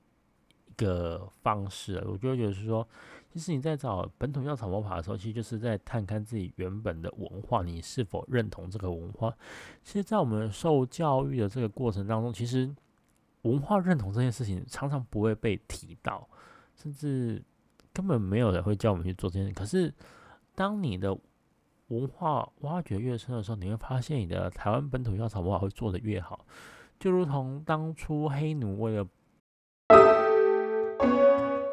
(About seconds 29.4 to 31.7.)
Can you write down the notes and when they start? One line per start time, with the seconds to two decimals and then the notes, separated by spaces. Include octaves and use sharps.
29.90 A3 G4 E5 D#6
31.00 B3 C#4 C#5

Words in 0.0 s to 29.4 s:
个方式，我就会觉得是说，其实你在找本土药草魔法的时候，其实就是在探看自己原本的文化，你是否认同这个文化。其实，在我们受教育的这个过程当中，其实文化认同这件事情常常不会被提到，甚至根本没有人会叫我们去做这件事。可是，当你的文化挖掘越深的时候，你会发现你的台湾本土药草魔法会做得越好，就如同当初黑奴为了